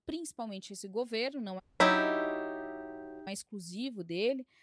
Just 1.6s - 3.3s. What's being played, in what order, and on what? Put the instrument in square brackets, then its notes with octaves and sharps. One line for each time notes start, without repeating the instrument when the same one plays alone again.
[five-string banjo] F#3 E4 [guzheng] D#4 G4 E5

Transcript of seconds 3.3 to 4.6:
é exclusivo dele,